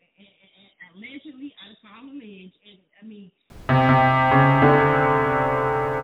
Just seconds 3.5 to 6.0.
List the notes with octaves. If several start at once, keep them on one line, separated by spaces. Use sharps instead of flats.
C3
C3
C#3
D3